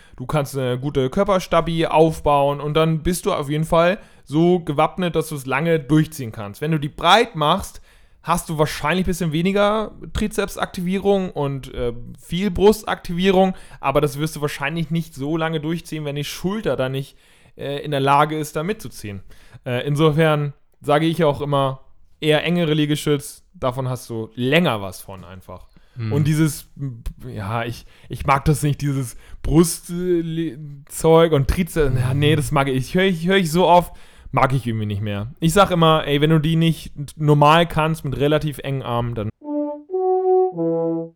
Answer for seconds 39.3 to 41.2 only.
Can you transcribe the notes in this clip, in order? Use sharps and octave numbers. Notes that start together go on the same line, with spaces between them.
D4
F#4
E3